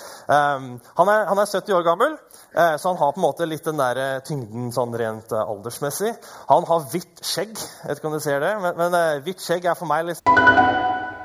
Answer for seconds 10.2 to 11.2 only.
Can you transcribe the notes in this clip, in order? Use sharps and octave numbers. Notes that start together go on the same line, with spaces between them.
B5
F#6
F#6
F#5